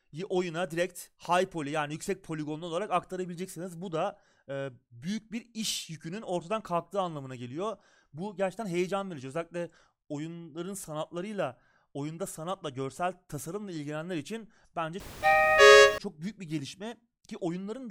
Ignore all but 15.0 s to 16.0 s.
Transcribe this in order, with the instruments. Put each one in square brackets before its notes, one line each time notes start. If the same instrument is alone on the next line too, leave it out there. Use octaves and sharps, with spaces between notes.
[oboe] D#5 [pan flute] G5
[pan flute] G#4 [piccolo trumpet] C#5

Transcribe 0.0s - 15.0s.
oyuna direkt high poly yani yüksek poligonlu olarak aktarabileceksiniz. Bu da e, büyük bir iş yükünün ortadan kalktığı anlamına geliyor. Bu gerçekten heyecan verici. Özellikle oyunların sanatlarıyla, oyunda sanatla, görsel tasarımla ilgilenenler için bence